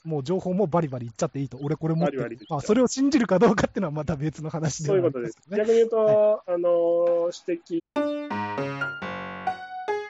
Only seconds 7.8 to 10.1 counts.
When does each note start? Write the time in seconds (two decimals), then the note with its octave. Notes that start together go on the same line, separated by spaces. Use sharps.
7.96 D4
8.30 G#2
8.58 C#3
8.81 F6
9.02 F#1
9.47 F#5
9.88 G#4